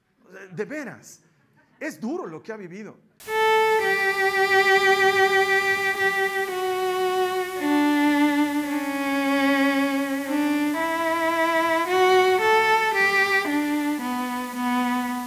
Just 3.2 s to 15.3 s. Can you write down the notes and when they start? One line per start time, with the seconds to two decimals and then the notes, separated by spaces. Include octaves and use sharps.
3.30 A4
3.84 G4
5.98 G4
6.51 F#4
7.59 D4
8.66 C#4
10.27 D4
10.80 E4
11.88 F#4
12.41 A4
12.95 G4
13.48 D4
14.02 B3
14.56 B3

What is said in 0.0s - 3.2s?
de veras, es duro lo que ha vivido.